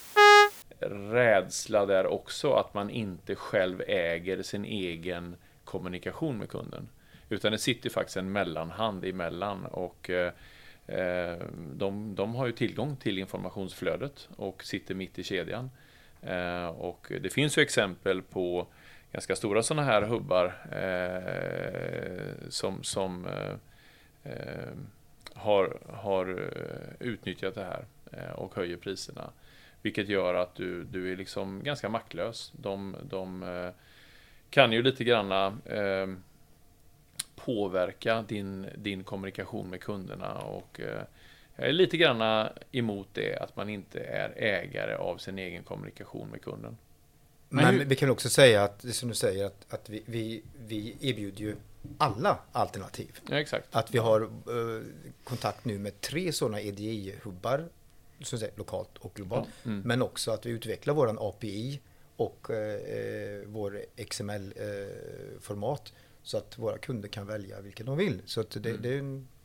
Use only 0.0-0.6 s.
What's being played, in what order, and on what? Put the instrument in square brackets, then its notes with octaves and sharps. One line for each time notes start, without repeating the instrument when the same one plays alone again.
[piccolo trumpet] G#4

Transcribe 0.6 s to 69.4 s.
rädsla där också att man inte själv äger sin egen kommunikation med kunden. Utan det sitter faktiskt en mellanhand emellan och eh, eh, de, de har ju tillgång till informationsflödet och sitter mitt i kedjan. Eh, och det finns ju exempel på ganska stora sådana här hubbar eh, som, som eh, har, har utnyttjat det här och höjer priserna. Vilket gör att du, du är liksom ganska maktlös. De, de kan ju lite granna påverka din, din kommunikation med kunderna. Och eh, jag är lite grann emot det, att man inte är ägare av sin egen kommunikation med kunden. Men, Men vi kan också säga att, som du säger, att, att vi, vi, vi erbjuder ju alla alternativ. Ja, exakt. Att vi har eh, kontakt nu med tre sådana EDI-hubbar, lokalt och globalt. Ja. Mm. Men också att vi utvecklar våran API och eh, eh vår XML-format. Så att våra kunder kan välja vilken de vill. Så att det, mm. det är en...